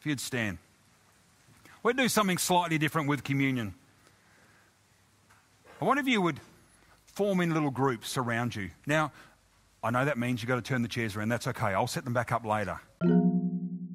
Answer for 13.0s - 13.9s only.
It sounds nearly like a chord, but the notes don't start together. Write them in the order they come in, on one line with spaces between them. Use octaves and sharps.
F3 F4 B3 G#4 F#3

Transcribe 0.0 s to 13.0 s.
If you'd stand. We'd do something slightly different with communion. I wonder if you would form in little groups around you. Now, I know that means you've got to turn the chairs around. That's okay. I'll set them back up later.